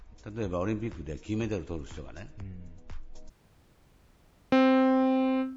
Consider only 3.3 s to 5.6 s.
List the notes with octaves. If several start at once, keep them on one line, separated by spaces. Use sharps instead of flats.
C4